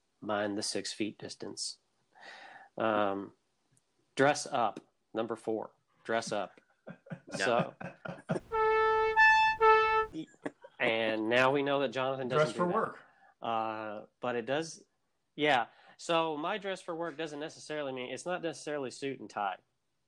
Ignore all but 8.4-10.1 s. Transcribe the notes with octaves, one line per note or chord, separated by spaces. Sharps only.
A4
A5
A4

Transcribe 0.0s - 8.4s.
mind the six feet distance. Um, dress up. Number four, dress up. so